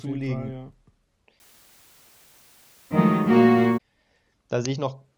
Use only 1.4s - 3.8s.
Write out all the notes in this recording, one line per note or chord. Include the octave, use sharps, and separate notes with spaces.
D#3 F3 F#3 G#3 A3 D#4
A#2 A#3 F#4